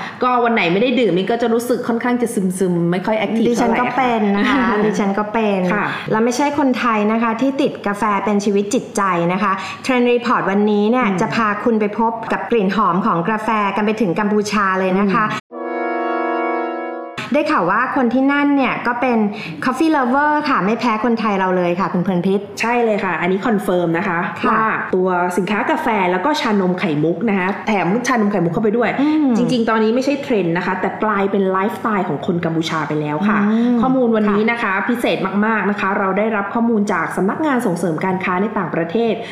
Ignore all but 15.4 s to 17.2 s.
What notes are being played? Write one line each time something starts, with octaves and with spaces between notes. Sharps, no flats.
B3 E4 F4 A#4 C#5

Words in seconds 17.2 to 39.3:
ได้ข่าวว่าคนที่นั่นเนี่ยก็เป็น Coffee Lover ค่ะไม่แพ้คนไทยเราเลยค่ะคุณเพลินพิศ ใช่เลยค่ะ อันนี้ confirm นะคะว่า ตัวสินค้ากาแฟแล้วก็ชานมไข่มุกนะคะแถมชานมไข่มุกเข้าไปด้วยจริง ๆ ตอนนี้ไม่ใช่เทรนด์นะคะ แต่กลายเป็นไลฟ์สไตล์ของคนกัมพูชาไปแล้วค่ะข้อมูลวันนี้นะคะพิเศษมากๆนะคะ เราได้รับข้อมูลจากสำนักงานส่งเสริมการค้าในต่างประเทศ